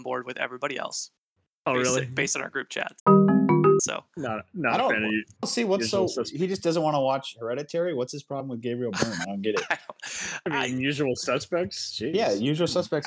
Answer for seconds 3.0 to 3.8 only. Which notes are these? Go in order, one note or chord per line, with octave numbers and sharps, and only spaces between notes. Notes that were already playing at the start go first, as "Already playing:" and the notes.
D#3 G3 G4
G#3 C4
D#3 F4
G4